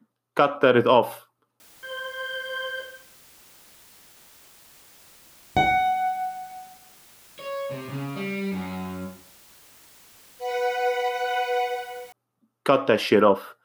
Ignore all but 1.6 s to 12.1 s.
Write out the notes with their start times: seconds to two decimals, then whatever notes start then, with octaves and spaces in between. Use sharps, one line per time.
1.83 C5 G6
5.57 F#5
7.39 C#5
7.71 C3
7.89 C#3
8.16 G3
8.52 F#2
10.38 B4 F#5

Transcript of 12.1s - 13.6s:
Cut that shit off.